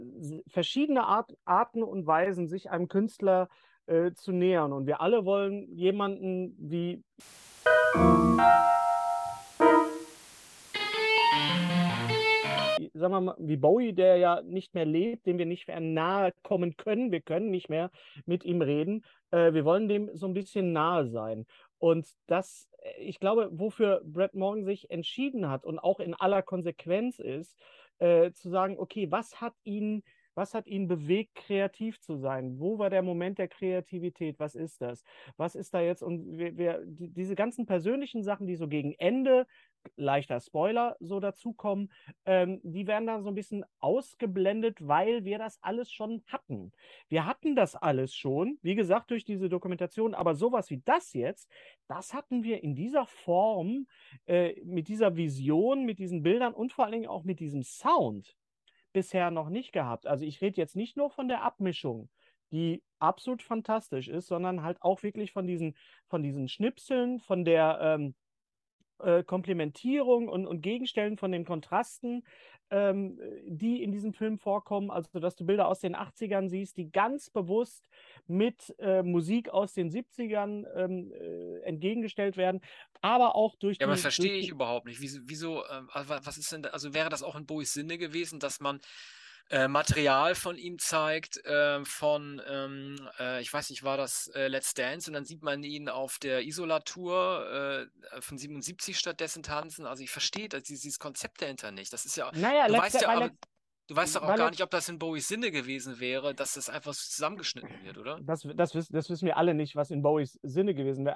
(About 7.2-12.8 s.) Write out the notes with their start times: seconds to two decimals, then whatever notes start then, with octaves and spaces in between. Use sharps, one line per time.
7.66 B4 D#5 F#6 G6
7.93 D#2 F3 A#3 E4 C#6 D6
8.38 F5 G5 A#5 E6
9.60 D#4 E4 A#4 D#5 B5
10.75 G#4
10.94 A4
11.18 A#5
11.32 D3
11.49 F3
11.70 F3
11.90 A#2
12.10 A4
12.44 C#2
12.59 D#5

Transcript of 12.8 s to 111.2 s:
sagen wir mal, wie Bowie, der ja nicht mehr lebt, dem wir nicht mehr nahe kommen können. Wir können nicht mehr mit ihm reden. Äh, wir wollen dem so ein bisschen nahe sein. Und das, äh, ich glaube, wofür Brett Morgan sich entschieden hat und auch in aller Konsequenz ist, äh, zu sagen, okay, was hat ihn, was hat ihn bewegt, kreativ zu sein? Wo war der Moment der Kreativität? Was ist das? Was ist da jetzt? Und wir, wir, die, diese ganzen persönlichen Sachen, die so gegen Ende, leichter Spoiler, so dazukommen, ähm, die werden dann so ein bisschen ausgeblendet, weil wir das alles schon hatten. Wir hatten das alles schon, wie gesagt, durch diese Dokumentation, aber sowas wie das jetzt, das hatten wir in dieser Form, äh, mit dieser Vision, mit diesen Bildern und vor allen Dingen auch mit diesem Sound bisher noch nicht gehabt. Also ich rede jetzt nicht nur von der Abmischung, die absolut fantastisch ist, sondern halt auch wirklich von diesen, von diesen Schnipseln, von der ähm, äh, Komplementierung und, und Gegenstellen von den Kontrasten, ähm, die in diesem Film vorkommen. Also, dass du Bilder aus den 80ern siehst, die ganz bewusst mit äh, Musik aus den 70ern ähm, äh, entgegengestellt werden, aber auch durch Ja, aber das die, verstehe ich die überhaupt nicht. Wieso, wieso wa- was ist denn da, also wäre das auch in Bowies Sinne gewesen, dass man äh, Material von ihm zeigt, äh, von, ähm, äh, ich weiß nicht, war das äh, Let's Dance und dann sieht man ihn auf der Isola-Tour äh, von 77 stattdessen tanzen. Also ich verstehe dieses Konzept dahinter nicht. Das ist ja, naja, du Let's, weißt ja, aber du weißt doch auch gar nicht, ob das in Bowies Sinne gewesen wäre, dass das einfach so zusammengeschnitten wird, oder? Das, das, wiss- das wissen wir alle nicht, was in Bowies Sinne gewesen wäre.